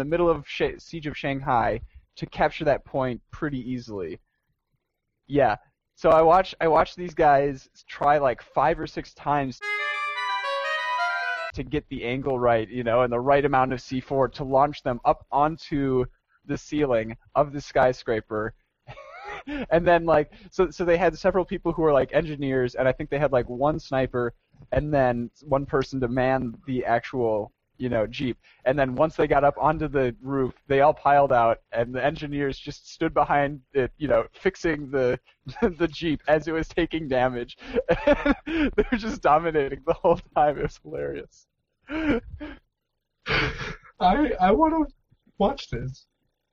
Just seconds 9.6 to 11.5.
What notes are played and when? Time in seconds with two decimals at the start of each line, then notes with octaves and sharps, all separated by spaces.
9.62 G#4
9.79 D5
9.93 D6
10.16 B5
10.29 G5
10.44 C#5
10.64 D#5
10.78 B5
10.98 F5
11.10 G5
11.22 B4
11.36 E5